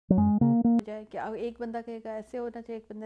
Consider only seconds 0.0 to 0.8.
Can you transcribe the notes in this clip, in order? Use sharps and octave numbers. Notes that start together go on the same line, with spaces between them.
F#3
F#2 G#3
C#3 A#3
A#3